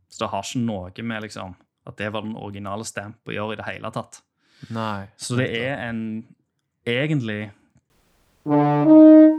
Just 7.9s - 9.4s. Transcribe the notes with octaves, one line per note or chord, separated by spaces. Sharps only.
D3
D#4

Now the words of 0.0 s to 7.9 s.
Så det har ikke noe med liksom, at det var den originale stamp å gjøre i det hele tatt. Nei. Så det er en Egentlig,